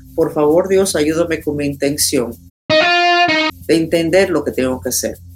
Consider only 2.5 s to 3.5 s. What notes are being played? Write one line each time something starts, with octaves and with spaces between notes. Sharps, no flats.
D#4
F4
D#4